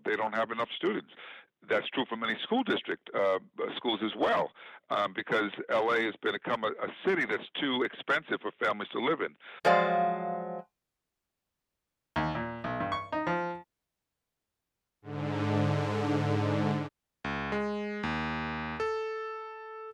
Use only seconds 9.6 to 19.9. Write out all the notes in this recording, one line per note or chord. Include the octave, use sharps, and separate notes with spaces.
F3 F#3 G#3 C5 D5 F5
D#2
A#2
B1
G2
C#6
D#4
F3
G#2 D3
C#2
G#3
D#2
A4